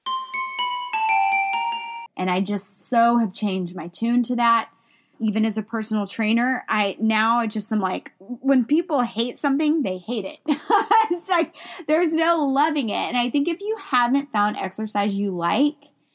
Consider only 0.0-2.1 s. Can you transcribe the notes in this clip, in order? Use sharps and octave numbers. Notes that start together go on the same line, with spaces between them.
C6
C#7
B5
A5
G5
D7
A#5
F7